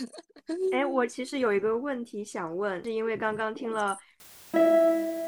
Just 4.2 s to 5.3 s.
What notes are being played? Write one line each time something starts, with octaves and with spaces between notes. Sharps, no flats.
E4 E5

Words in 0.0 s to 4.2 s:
哎，我其实有一个问题想问，是因为刚刚听了